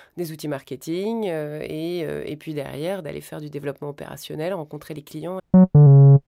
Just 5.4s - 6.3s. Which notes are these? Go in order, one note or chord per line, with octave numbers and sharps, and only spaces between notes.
F#3
D3
C#3